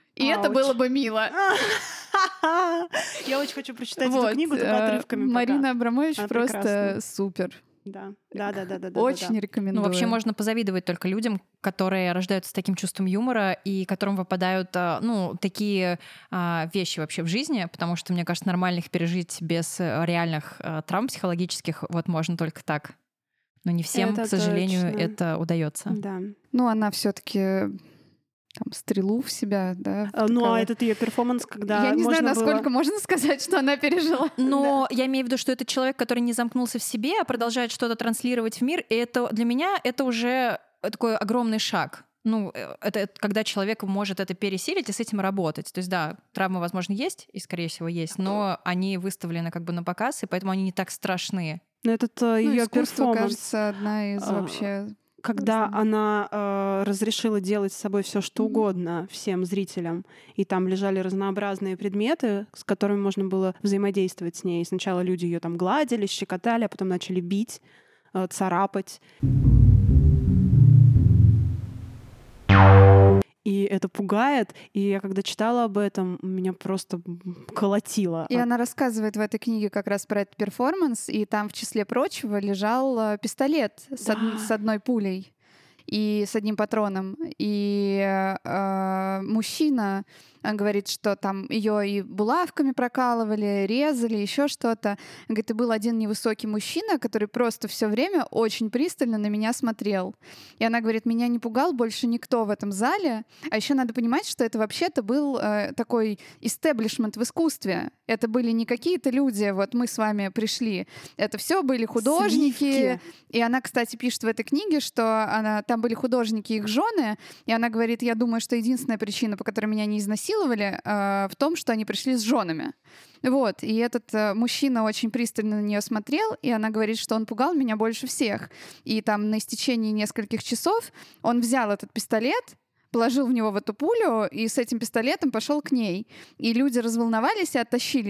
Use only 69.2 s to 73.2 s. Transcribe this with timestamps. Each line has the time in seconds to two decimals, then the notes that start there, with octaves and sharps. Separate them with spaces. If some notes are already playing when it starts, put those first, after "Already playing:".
69.23 G1 C3 C#4
69.44 A#1 G2 C3 A#3
69.87 E1 D2 C3
70.27 F#2 C3
70.52 A#2 D3 D4
70.95 F2 A2 C3
72.49 G2